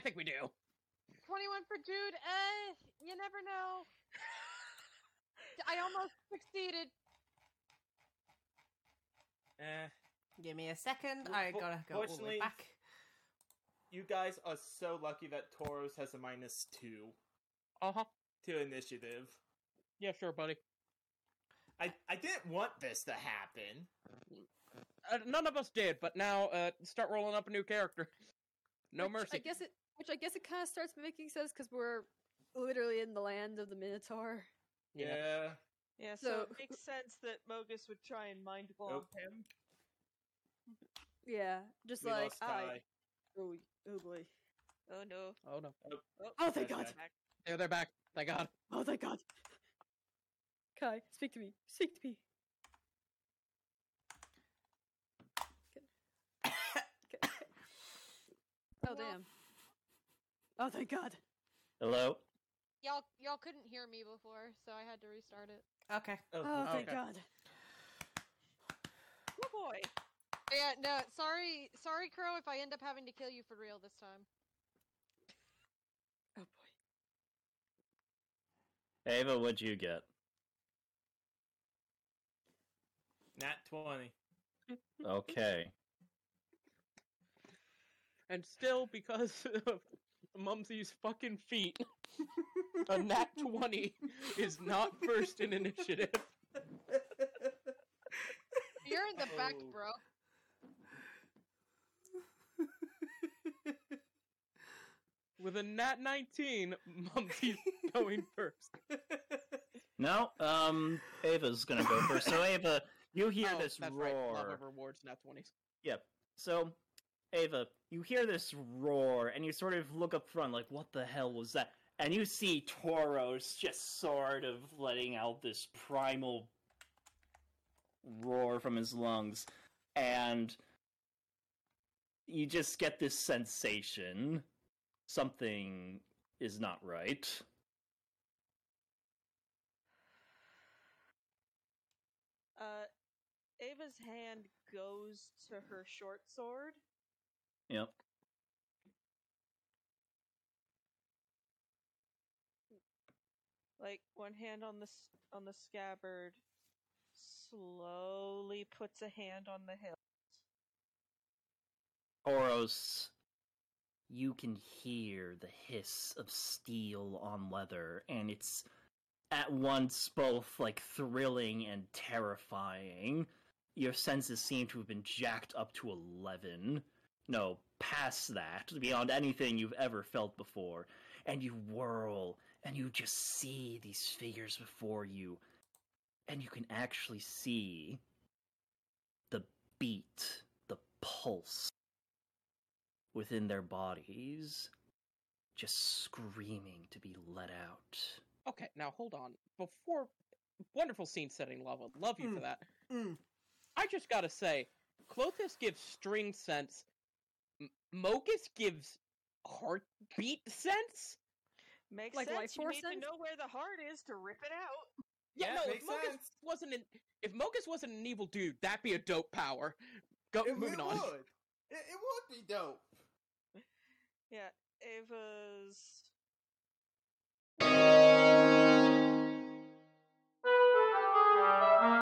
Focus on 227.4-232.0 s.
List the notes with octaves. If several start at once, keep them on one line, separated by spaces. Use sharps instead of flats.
D#3 C4 C#4 D#4 D#5
B4
A4
G4
G#4
G3
E5
A#3